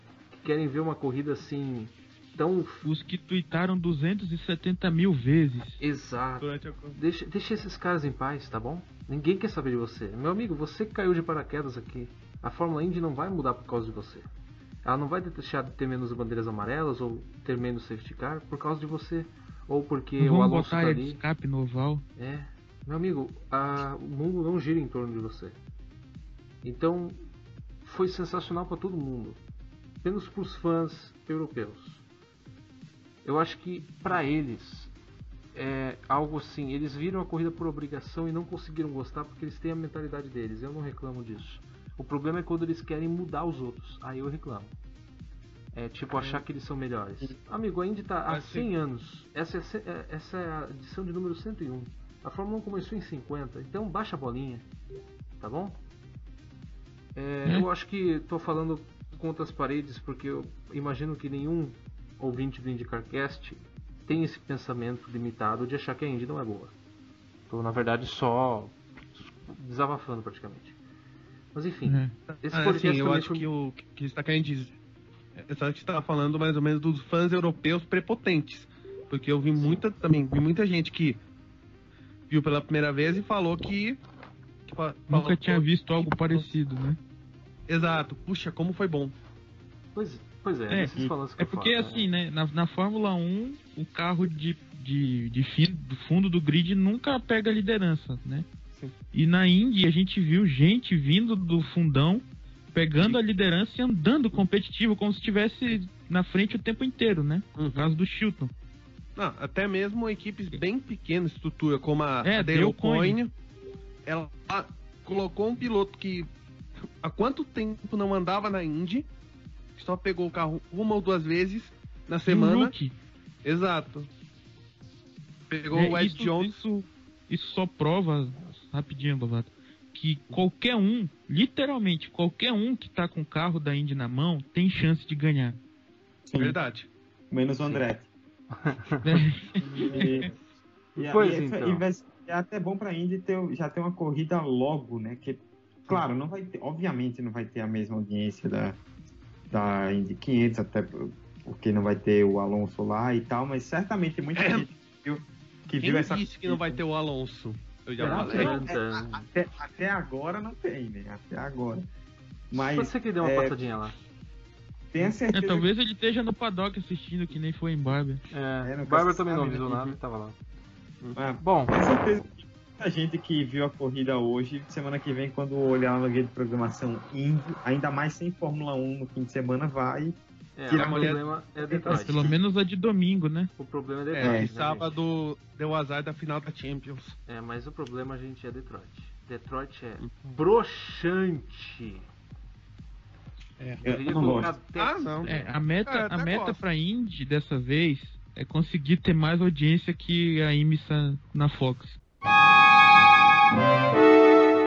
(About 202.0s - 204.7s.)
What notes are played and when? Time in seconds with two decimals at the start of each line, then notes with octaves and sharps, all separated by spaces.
202.24 G5 G#5 C#6 D#6
203.54 C3 C5 D5 F5
203.95 D#4 F#4 A4 E5